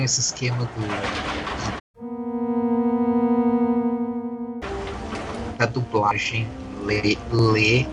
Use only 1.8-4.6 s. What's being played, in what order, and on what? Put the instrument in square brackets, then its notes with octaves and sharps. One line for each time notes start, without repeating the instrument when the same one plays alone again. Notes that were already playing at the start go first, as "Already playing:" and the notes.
[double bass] A#3 B3